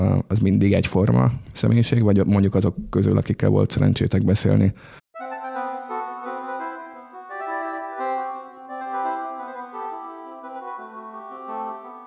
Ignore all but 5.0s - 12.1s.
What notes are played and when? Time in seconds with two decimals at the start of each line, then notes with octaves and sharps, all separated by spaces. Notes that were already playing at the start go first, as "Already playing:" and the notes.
5.15 E5
5.20 C4 F#5
5.31 A5
5.37 C4
5.44 G5
5.55 B3 B4
5.72 B3
5.89 F#4 A4
6.07 B3
6.24 C4 B4
6.42 C4
6.47 B4
6.59 E4 C5
6.77 C4
6.94 B3
7.12 F#4
7.29 G4 D5
7.40 E5
7.47 E4 D5
7.61 G4 E5
7.73 D5
7.81 G4
7.92 B4
7.99 C4 C5
8.16 F#4
8.34 C4
8.51 C4
8.69 C4 D5
8.80 C5
8.87 G4
8.93 B4
9.04 E4 C5
9.21 C4
9.38 B3 B4
9.47 C5
9.54 B3 B4
9.73 G4 A4
9.91 E4
10.09 G4
10.26 C4
10.43 C4 B4
10.55 B4
10.61 F#4
10.66 B4
10.78 A3
10.95 F#4
11.13 G4
11.30 C4
11.48 A3 A4
11.65 G4
11.83 B3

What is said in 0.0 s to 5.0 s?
az mindig egyforma személyiség, vagy mondjuk azok közül, akikkel volt szerencsétek beszélni,